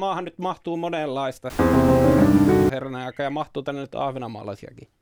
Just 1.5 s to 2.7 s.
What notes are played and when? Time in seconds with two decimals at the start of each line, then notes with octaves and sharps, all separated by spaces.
1.59 E2 C4
1.73 C3 C4
1.88 C3 C4
2.04 D#3 C#4
2.19 G2 D4
2.33 G2
2.48 D3 F#4